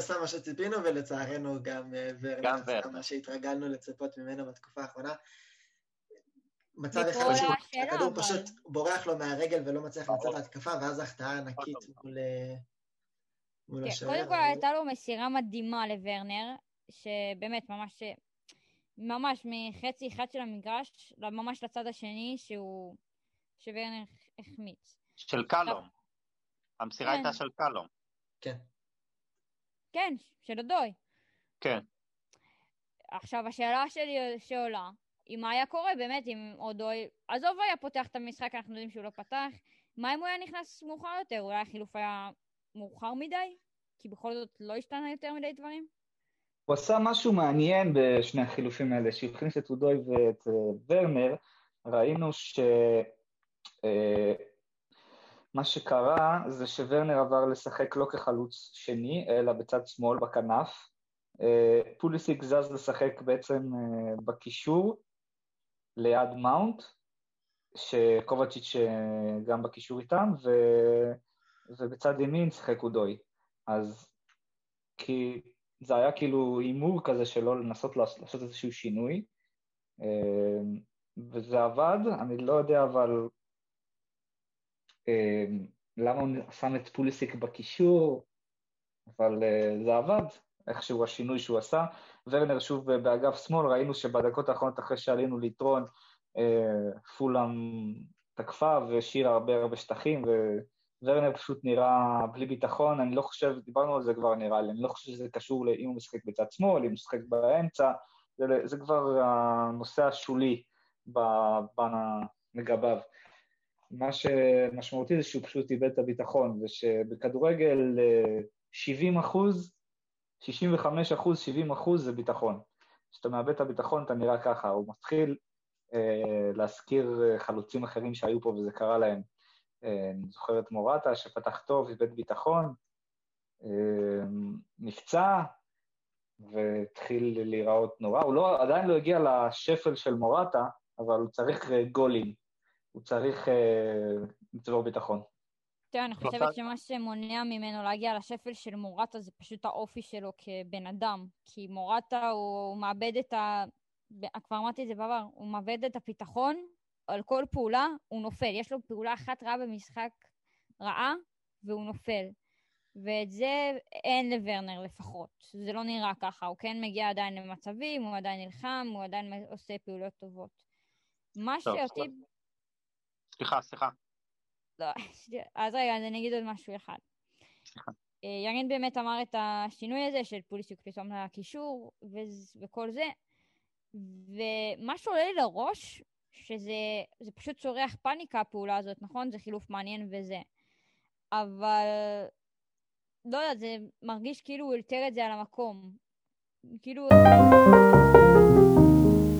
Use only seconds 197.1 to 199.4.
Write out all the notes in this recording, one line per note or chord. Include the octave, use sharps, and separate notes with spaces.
G2 D#5
G5
F5
C4
C5
G3
A#4
C#2 A#4
A#4
F3
G#4
C3
G4
D#2 D#4
G#3